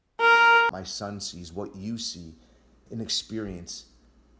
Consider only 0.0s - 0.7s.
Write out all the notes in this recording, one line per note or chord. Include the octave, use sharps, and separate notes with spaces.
A#4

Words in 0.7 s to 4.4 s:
my son sees, what you see, an experience